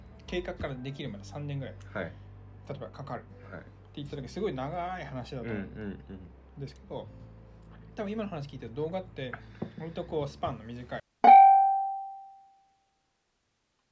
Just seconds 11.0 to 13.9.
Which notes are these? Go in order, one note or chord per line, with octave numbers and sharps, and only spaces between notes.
F#5 G5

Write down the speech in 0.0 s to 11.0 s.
計画からできるまで3年ぐらいはい。例えばかかる。はい。って言った時すごい長い話だとうんう思うんん。ですけど、多分今の話聞いてる動画って割とこうスパンの短い。